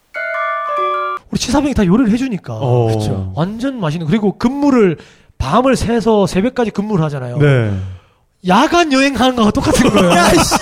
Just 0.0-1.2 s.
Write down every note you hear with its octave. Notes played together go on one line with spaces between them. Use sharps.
D#5 E5 F6 F#6 C7 C#7
C6 D6 A6
D5 C6 D6 D#6
F#4 C6 D6 D7
F6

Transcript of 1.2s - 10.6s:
우리 치사병이 다 요리를 해주니까 어. 그쵸. 완전 맛있는. 그리고 근무를 밤을 새서 새벽까지 근무를 하잖아요. 네. 야간 여행하는 거와 똑같은 거예요.